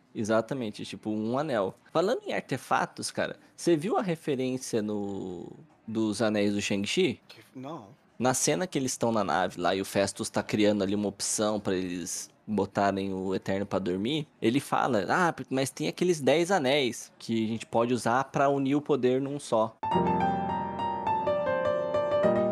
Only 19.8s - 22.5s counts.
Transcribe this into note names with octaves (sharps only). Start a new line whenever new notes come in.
A5
F2 C3 G3 A#3 A#5
A5
G5
A#5
A#5
A5
D5
C5
D5
D5
D5
A#2 G3 A#3 D#5
D#5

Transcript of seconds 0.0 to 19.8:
Exatamente, tipo um anel. Falando em artefatos, cara, você viu a referência no dos anéis do Shang-Chi? Não. Na cena que eles estão na nave lá e o Festus tá criando ali uma opção para eles botarem o Eterno para dormir, ele fala: "Ah, mas tem aqueles 10 anéis que a gente pode usar para unir o poder num só".